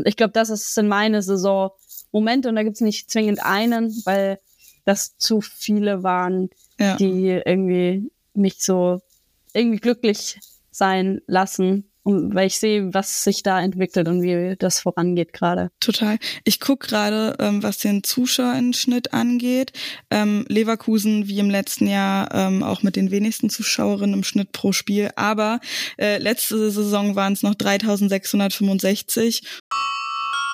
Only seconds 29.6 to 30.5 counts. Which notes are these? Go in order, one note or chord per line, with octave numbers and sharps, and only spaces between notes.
C#6 D6 E6
F6